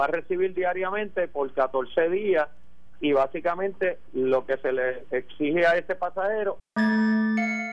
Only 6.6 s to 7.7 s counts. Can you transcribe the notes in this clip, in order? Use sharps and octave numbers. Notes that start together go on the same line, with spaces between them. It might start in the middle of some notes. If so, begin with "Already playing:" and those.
A3 G#6 A6
F5 C#7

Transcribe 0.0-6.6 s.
a recibir diariamente por 14 días y básicamente lo que se le exige a ese pasajero